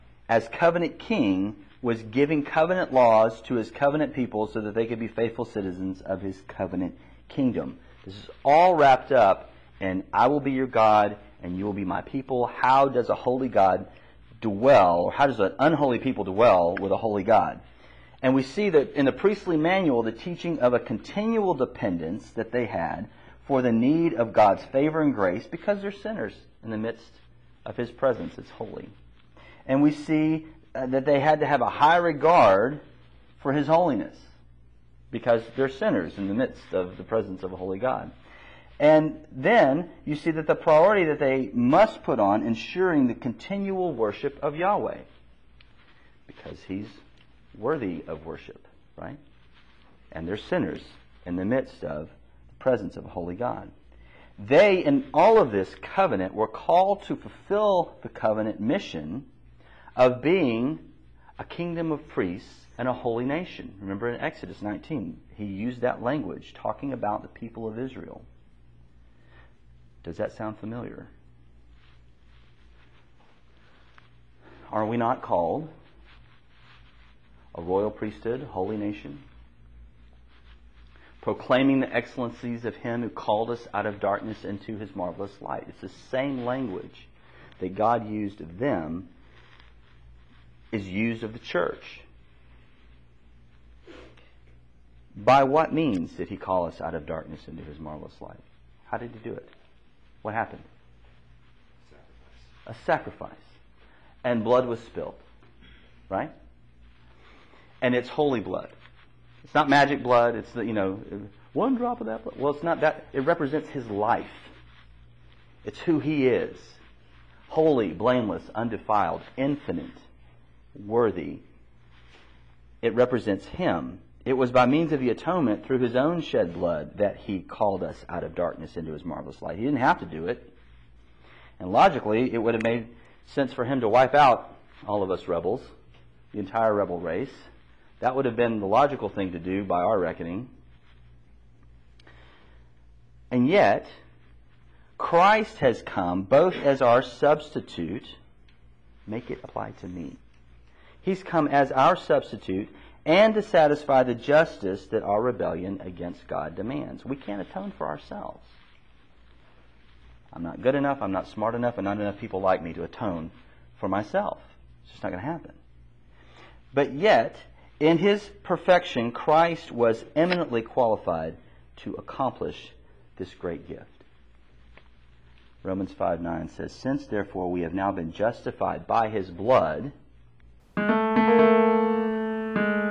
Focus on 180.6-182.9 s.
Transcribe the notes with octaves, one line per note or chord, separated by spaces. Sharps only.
G#3
A3
A3
A#3
A3
G#3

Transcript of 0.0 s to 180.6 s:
as covenant king, was giving covenant laws to his covenant people so that they could be faithful citizens of his covenant kingdom. This is all wrapped up in I will be your God and you will be my people. How does a holy God dwell, or how does an unholy people dwell with a holy God? And we see that in the priestly manual, the teaching of a continual dependence that they had for the need of God's favor and grace because they're sinners in the midst of His presence. It's holy. And we see uh, that they had to have a high regard for His holiness because they're sinners in the midst of the presence of a holy God. And then you see that the priority that they must put on ensuring the continual worship of Yahweh because He's worthy of worship, right? And they're sinners in the midst of the presence of a holy God. They, in all of this covenant, were called to fulfill the covenant mission of being a kingdom of priests and a holy nation. Remember in Exodus 19, he used that language talking about the people of Israel. Does that sound familiar? Are we not called a royal priesthood, holy nation? Proclaiming the excellencies of Him who called us out of darkness into His marvelous light. It's the same language that God used them is used of the church. By what means did He call us out of darkness into His marvelous light? How did He do it? What happened? A sacrifice. And blood was spilled. Right? And it's holy blood. It's not magic blood. It's the, you know, one drop of that blood. Well, it's not that. It represents his life. It's who he is. Holy, blameless, undefiled, infinite, worthy. It represents him. It was by means of the atonement through his own shed blood that he called us out of darkness into his marvelous light. He didn't have to do it. And logically, it would have made sense for him to wipe out all of us rebels, the entire rebel race. That would have been the logical thing to do by our reckoning. And yet, Christ has come both as our substitute, make it apply to me. He's come as our substitute and to satisfy the justice that our rebellion against God demands. We can't atone for ourselves. I'm not good enough, I'm not smart enough, and not enough people like me to atone for myself. It's just not going to happen. But yet, in his perfection, Christ was eminently qualified to accomplish this great gift. Romans 5 9 says, Since therefore we have now been justified by his blood,